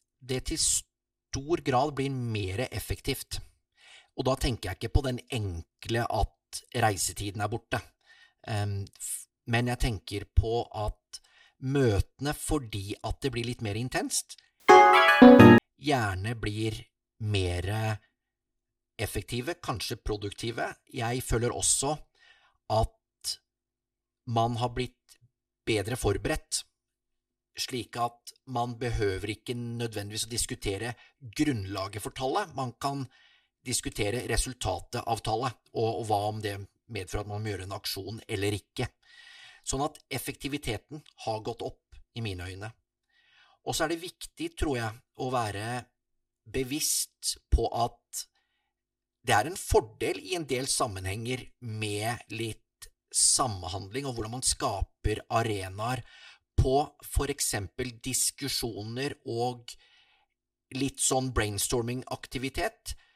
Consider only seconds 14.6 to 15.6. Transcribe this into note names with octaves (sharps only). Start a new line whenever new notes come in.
F#4 G#4 C#5 C6
E5 B5 C#6 D6 F6 G#6
D5 G#5 F#6
B3 C#4
G2 A#2 A4 D#5 G#5 A#5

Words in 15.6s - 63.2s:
gjerne blir mer effektive, kanskje produktive. Jeg føler også at man har blitt bedre forberedt, slik at man behøver ikke nødvendigvis å diskutere grunnlaget for tallet. Man kan diskutere resultatet av tallet, og, og hva om det medfører at man må gjøre en aksjon eller ikke. Sånn at effektiviteten har gått opp, i mine øyne. Og så er det viktig, tror jeg, å være bevisst på at det er en fordel i en del sammenhenger med litt samhandling, og hvordan man skaper arenaer på for eksempel diskusjoner og litt sånn brainstorming-aktivitet